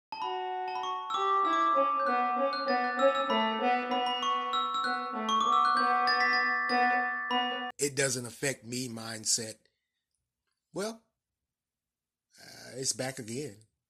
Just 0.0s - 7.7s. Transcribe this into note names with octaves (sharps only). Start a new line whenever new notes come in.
A5
F#4 B5
A5
B5
C#6
E6
G4 D6
E4 E6
D6
E6
C#4
G6
B3 F#6
C#4
F#6
B3 A6
F#6
C#4 E6
E6
A3 B5
B3
B3 B5
B5
C#6
E6
E6
B3 F#6
A3
C#6
D6
B3
E6
F#6
B3 G6
A6
B6
A6
B3 A6
B3 B5